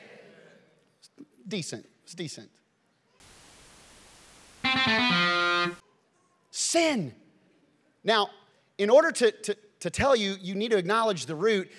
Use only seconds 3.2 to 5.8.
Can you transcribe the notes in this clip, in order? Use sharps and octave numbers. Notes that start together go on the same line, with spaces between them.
C4
C4
A3
B3
F3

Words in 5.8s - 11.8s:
Sin. Now, in order to, to, to tell you, you need to acknowledge the root.